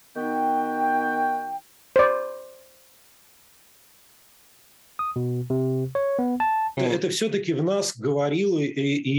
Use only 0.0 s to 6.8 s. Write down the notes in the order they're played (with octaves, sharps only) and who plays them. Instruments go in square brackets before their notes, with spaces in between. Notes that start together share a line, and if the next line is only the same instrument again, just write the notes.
[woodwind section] D#3 B3 D#4 F#4 G5
[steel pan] C5 D5
[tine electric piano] D#6
B2
C3
C#5
B3
A5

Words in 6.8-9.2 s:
это, это все-таки в нас говорило и, и